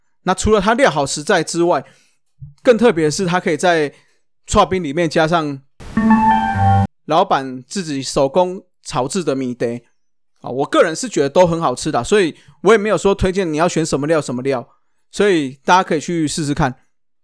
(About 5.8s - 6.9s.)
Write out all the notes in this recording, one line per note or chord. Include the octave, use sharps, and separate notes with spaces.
A3
A5
G5
G2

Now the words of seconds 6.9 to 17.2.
老板自己手工炒制的米得啊，我个人是觉得都很好吃的，所以我也没有说推荐你要选什么料什么料，所以大家可以去试试看。